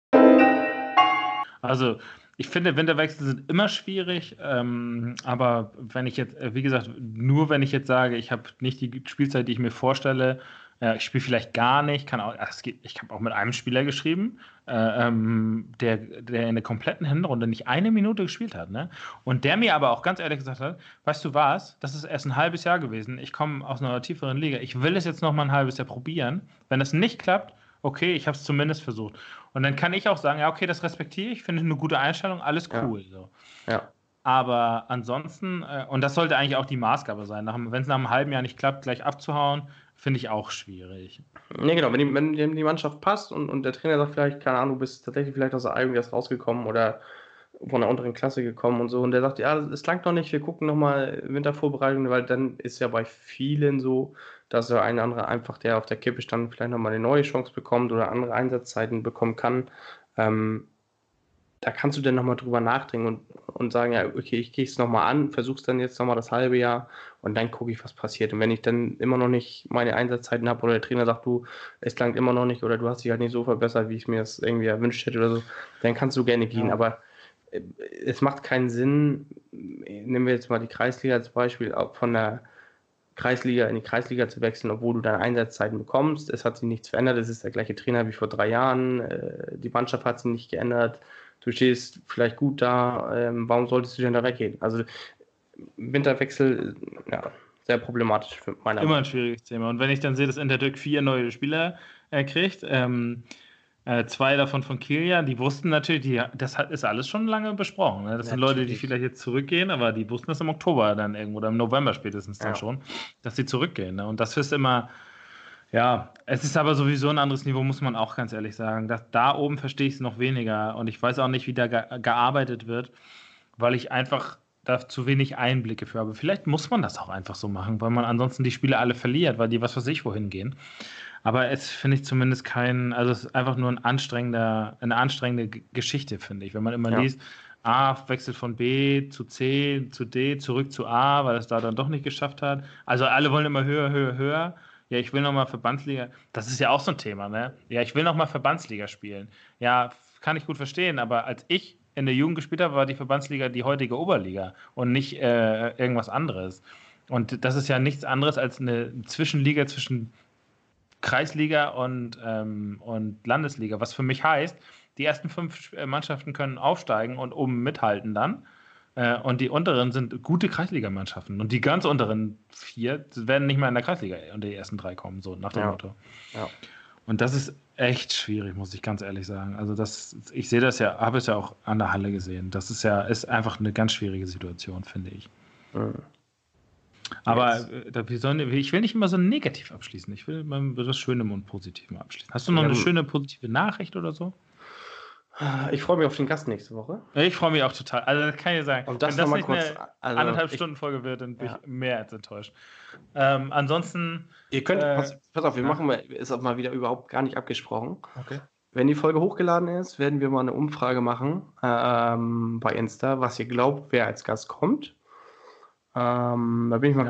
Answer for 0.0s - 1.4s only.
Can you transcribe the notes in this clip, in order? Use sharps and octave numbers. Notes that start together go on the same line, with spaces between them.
C4 D#4 E4 A4 B4
G5 F#6 A#6 D7 E7
F#5 G#5 C#6 C7 F7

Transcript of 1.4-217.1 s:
Also, ich finde, Winterwechsel sind immer schwierig, ähm, aber wenn ich jetzt, äh, wie gesagt, nur wenn ich jetzt sage, ich habe nicht die Spielzeit, die ich mir vorstelle, äh, ich spiele vielleicht gar nicht, kann auch, ach, geht, ich habe auch mit einem Spieler geschrieben, äh, ähm, der, der in der kompletten Hinrunde nicht eine Minute gespielt hat, ne? Und der mir aber auch ganz ehrlich gesagt hat, weißt du was, das ist erst ein halbes Jahr gewesen, ich komme aus einer tieferen Liga, ich will es jetzt noch mal ein halbes Jahr probieren, wenn es nicht klappt, okay, ich habe es zumindest versucht. Und dann kann ich auch sagen, ja, okay, das respektiere ich, finde eine gute Einstellung, alles cool. Ja. So. ja. Aber ansonsten, äh, und das sollte eigentlich auch die Maßgabe sein, wenn es nach einem halben Jahr nicht klappt, gleich abzuhauen, finde ich auch schwierig. Nee, genau, wenn die, wenn die Mannschaft passt und, und der Trainer sagt vielleicht, keine Ahnung, du bist tatsächlich vielleicht aus der Eigung erst rausgekommen oder von der unteren Klasse gekommen und so. Und der sagt, ja, es langt noch nicht, wir gucken nochmal Wintervorbereitung, weil dann ist ja bei vielen so, dass der eine andere einfach, der auf der Kippe stand, vielleicht nochmal eine neue Chance bekommt oder andere Einsatzzeiten bekommen kann. Ähm, da kannst du dann nochmal drüber nachdenken und, und sagen, ja, okay, ich gehe es nochmal an, versuch's dann jetzt nochmal das halbe Jahr und dann gucke ich, was passiert. Und wenn ich dann immer noch nicht meine Einsatzzeiten habe oder der Trainer sagt, du, es langt immer noch nicht oder du hast dich halt nicht so verbessert, wie ich mir das irgendwie erwünscht hätte oder so, dann kannst du gerne gehen. Ja. Aber es macht keinen Sinn, nehmen wir jetzt mal die Kreisliga als Beispiel, auch von der Kreisliga in die Kreisliga zu wechseln, obwohl du deine Einsatzzeiten bekommst. Es hat sich nichts verändert, es ist der gleiche Trainer wie vor drei Jahren, äh, die Mannschaft hat sich nicht geändert, du stehst vielleicht gut da, ähm, warum solltest du denn da weggehen? Also Winterwechsel, ja, sehr problematisch für meiner Immer ein schwieriges Thema. Und wenn ich dann sehe, dass Interdück vier neue Spieler äh, kriegt, ähm, äh, zwei davon von Kilian, die wussten natürlich, die, das hat, ist alles schon lange besprochen. Ne? Das sind Leute, die vielleicht jetzt zurückgehen, aber die wussten das im Oktober dann irgendwo oder im November spätestens dann ja. schon, dass sie zurückgehen. Ne? Und das ist immer, ja, es ist aber sowieso ein anderes Niveau, muss man auch ganz ehrlich sagen. Das, da oben verstehe ich es noch weniger und ich weiß auch nicht, wie da ge gearbeitet wird, weil ich einfach da zu wenig Einblicke für habe. Vielleicht muss man das auch einfach so machen, weil man ansonsten die Spiele alle verliert, weil die was weiß ich wohin gehen. Aber es finde ich zumindest kein, also es ist einfach nur ein anstrengender, eine anstrengende Geschichte, finde ich. Wenn man immer ja. liest, A wechselt von B zu C zu D zurück zu A, weil es da dann doch nicht geschafft hat. Also alle wollen immer höher, höher, höher. Ja, ich will nochmal Verbandsliga. Das ist ja auch so ein Thema, ne? Ja, ich will nochmal Verbandsliga spielen. Ja, kann ich gut verstehen, aber als ich in der Jugend gespielt habe, war die Verbandsliga die heutige Oberliga und nicht äh, irgendwas anderes. Und das ist ja nichts anderes als eine Zwischenliga zwischen Kreisliga und, ähm, und Landesliga, was für mich heißt, die ersten fünf äh, Mannschaften können aufsteigen und oben mithalten dann. Äh, und die unteren sind gute Kreisligamannschaften. Und die ganz unteren vier werden nicht mehr in der Kreisliga unter die ersten drei kommen, so nach dem ja. Motto. Ja. Und das ist echt schwierig, muss ich ganz ehrlich sagen. Also das, ich sehe das ja, habe es ja auch an der Halle gesehen. Das ist ja, ist einfach eine ganz schwierige Situation, finde ich. Mhm. Aber yes. Äh, wir sollen, ich will nicht immer so negativ abschließen. Ich will mal das Schöne und Positive abschließen. Hast du noch eine schöne positive Nachricht oder so? Ich freue mich auf den Gast nächste Woche. Ich freue mich auch total. Also das kann ich sagen. Und das Wenn das nicht kurz, eine also anderthalb Stunden Folge wird, dann bin ja. ich mehr als enttäuscht. Ähm, ansonsten. Ihr könnt, äh, pass, pass, auf, wir ja. machen mal, ist auch mal wieder überhaupt gar nicht abgesprochen. Okay. Wenn die Folge hochgeladen ist, werden wir mal eine Umfrage machen ähm, bei Insta, was ihr glaubt, wer als Gast kommt. Ähm, da bin ich mal ja.